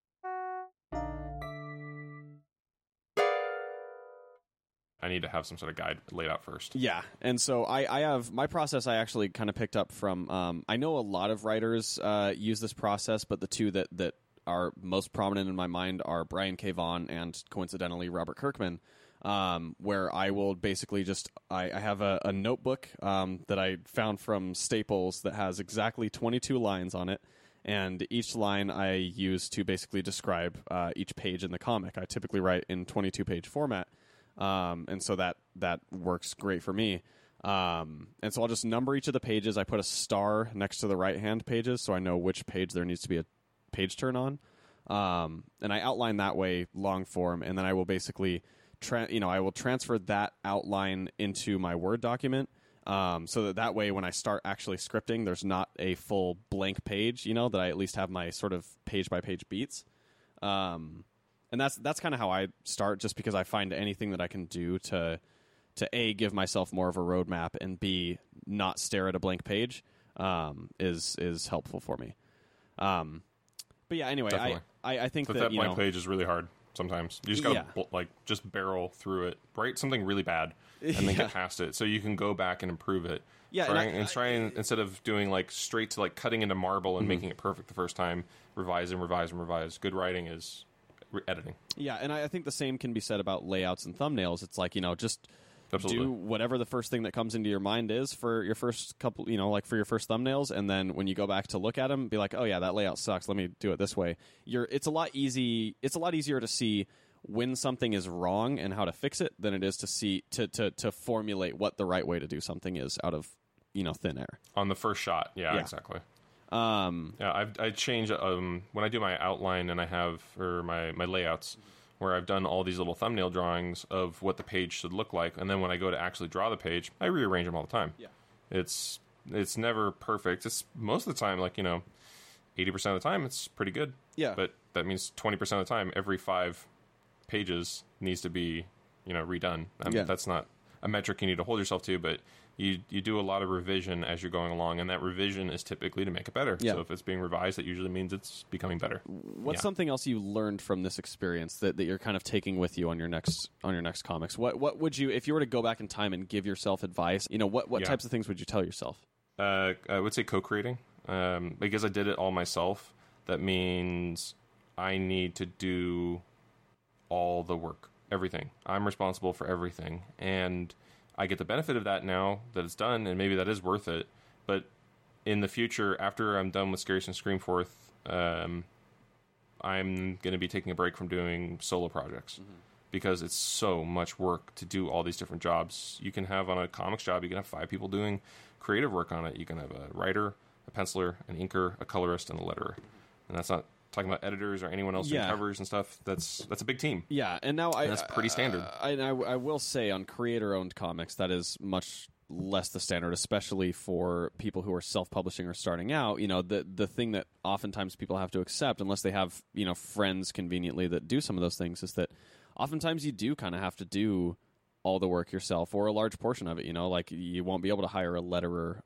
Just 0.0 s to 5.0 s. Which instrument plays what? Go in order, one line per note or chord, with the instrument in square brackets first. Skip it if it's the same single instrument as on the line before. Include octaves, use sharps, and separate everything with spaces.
[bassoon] F#4
[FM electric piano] A#1 F5 [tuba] D3 [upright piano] D4 D#4 A#5
[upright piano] E5 [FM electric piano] D6 B6
[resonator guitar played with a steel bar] G#4 A#4 B4 D5 F5 F#5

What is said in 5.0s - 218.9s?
I need to have some sort of guide laid out first. Yeah, and so I, I have my process. I actually kind of picked up from. Um, I know a lot of writers uh, use this process, but the two that that are most prominent in my mind are Brian K. Vaughan and coincidentally Robert Kirkman. Um, where I will basically just I, I have a, a notebook um, that I found from Staples that has exactly 22 lines on it, and each line I use to basically describe uh, each page in the comic. I typically write in 22 page format, um, and so that that works great for me. Um, and so I'll just number each of the pages. I put a star next to the right hand pages, so I know which page there needs to be a page turn on. Um, and I outline that way long form, and then I will basically, tra- you know, I will transfer that outline into my Word document. Um, so that that way, when I start actually scripting, there's not a full blank page. You know that I at least have my sort of page by page beats. Um, and that's that's kind of how I start, just because I find anything that I can do to to a give myself more of a roadmap and b not stare at a blank page um, is is helpful for me. But yeah, anyway, I, I I think But that, that you blank know, page is really hard sometimes. You just gotta Yeah. bl- like just barrel through it, write something really bad, and then Yeah. get past it, so you can go back and improve it. Yeah, and trying, I- and, trying instead of doing like straight to like cutting into marble Mm-hmm. and making it perfect the first time, revise and revise and revise. Good writing is re- editing. Yeah, and I, I think the same can be said about layouts and thumbnails. It's like you know, just Absolutely. do whatever the first thing that comes into your mind is for your first couple, you know, like for your first thumbnails, and then when you go back to look at them, be like, oh yeah, that layout sucks. Let me do it this way. You're, it's a lot easy. It's a lot easier to see when something is wrong and how to fix it than it is to see to to to formulate what the right way to do something is out of you know thin air. on the first shot. Yeah, Yeah. exactly. Um, Yeah, I've I change um when I do my outline and I have or my my layouts where I've done all these little thumbnail drawings of what the page should look like, and then when I go to actually draw the page, I rearrange them all the time. Yeah. it's it's never perfect. It's most of the time like you know, eighty percent of the time it's pretty good. Yeah. but that means twenty percent of the time every five pages needs to be you know redone. I mean, Yeah. that's not a metric you need to hold yourself to, but you you do a lot of revision as you're going along, and that revision is typically to make it better. Yeah. So if it's being revised, that usually means it's becoming better. What's Yeah. something else you learned from this experience that, that you're kind of taking with you on your next on your next comics? What what would you if you were to go back in time and give yourself advice? You know what what Yeah. types of things would you tell yourself? Uh, I would say co-creating um, because I did it all myself. That means I need to do all the work, everything. I'm responsible for everything, and I get the benefit of that now that it's done, and maybe that is worth it. But in the future, after I'm done with Scaries and Screamforth, um, I'm going to be taking a break from doing solo projects because it's so much work to do all these different jobs. You can have on a comics job, you can have five people doing creative work on it. You can have a writer, a penciler, an inker, a colorist, and a letterer. And that's not talking about editors or anyone else Yeah. doing covers and stuff. That's that's a big team. Yeah, and now I that's pretty uh, standard. I, I, I will say on creator-owned comics that is much less the standard, especially for people who are self-publishing or starting out. You know, the the thing that oftentimes people have to accept, unless they have you know friends conveniently that do some of those things, is that oftentimes you do kind of have to do all the work yourself or a large portion of it you know like you won't be able to hire a letterer